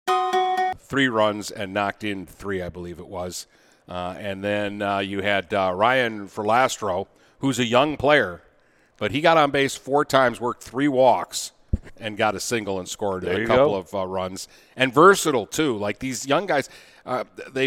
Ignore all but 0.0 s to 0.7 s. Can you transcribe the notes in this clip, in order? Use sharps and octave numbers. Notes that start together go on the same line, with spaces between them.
F#4 C6 D#6
F#4
F#4